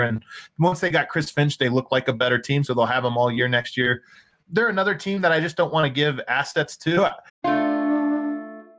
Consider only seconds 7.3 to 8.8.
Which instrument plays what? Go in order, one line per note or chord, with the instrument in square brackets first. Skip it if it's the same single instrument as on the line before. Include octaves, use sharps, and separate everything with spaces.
[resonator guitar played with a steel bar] A3 F4 [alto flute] D4